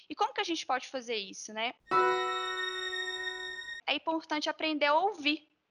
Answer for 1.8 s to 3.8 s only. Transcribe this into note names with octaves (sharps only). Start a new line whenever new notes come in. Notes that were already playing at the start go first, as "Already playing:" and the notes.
F#4 B4 E6 A#6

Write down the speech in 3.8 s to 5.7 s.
É importante aprender a ouvir